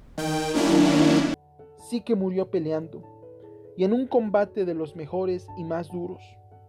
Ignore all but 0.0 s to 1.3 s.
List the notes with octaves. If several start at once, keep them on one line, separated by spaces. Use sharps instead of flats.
D#3 G5
D#3 F#3 A#3 C#4 D4 E4